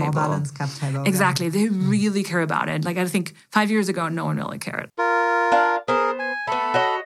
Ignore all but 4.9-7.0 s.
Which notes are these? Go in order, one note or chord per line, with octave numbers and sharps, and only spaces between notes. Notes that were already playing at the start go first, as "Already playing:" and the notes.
F4 A#4
D4 F5
B3 G#4 A#4 C5
G#5
A3 B3 A4 B5
F#4 C#5 D#5